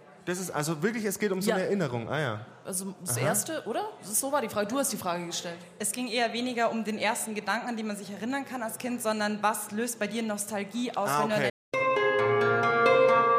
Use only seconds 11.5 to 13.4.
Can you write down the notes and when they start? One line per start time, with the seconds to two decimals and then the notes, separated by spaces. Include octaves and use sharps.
11.74 C5
11.96 G#4
12.19 A#2
12.41 A#3
12.63 A#3
12.86 C5
13.08 A#3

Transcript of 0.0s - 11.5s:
das ist also wirklich, es geht um so Ja. eine Erinnerung. Ah ja. Also das erste, oder? So war die Frage. Du hast die Frage gestellt. Es ging eher weniger um den ersten Gedanken, an den man sich erinnern kann als Kind, sondern was löst bei dir Nostalgie aus, Ah, wenn du an okay.